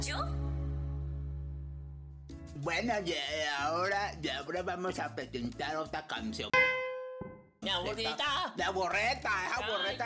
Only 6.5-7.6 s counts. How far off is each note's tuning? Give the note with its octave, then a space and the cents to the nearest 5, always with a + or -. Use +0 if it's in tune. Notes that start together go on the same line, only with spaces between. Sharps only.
C5 -35 G#5 +0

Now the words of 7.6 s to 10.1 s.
¿La burrita? La burreta, esa burreta